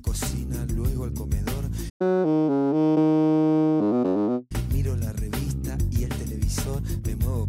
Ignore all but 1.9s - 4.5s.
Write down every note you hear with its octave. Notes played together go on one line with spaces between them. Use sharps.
F#3
D#3
C#3
D#3
D#3
G#2
B2
F#2
G#2
B2